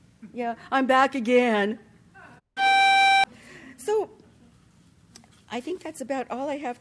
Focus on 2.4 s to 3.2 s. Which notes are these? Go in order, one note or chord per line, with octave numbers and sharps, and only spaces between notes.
G5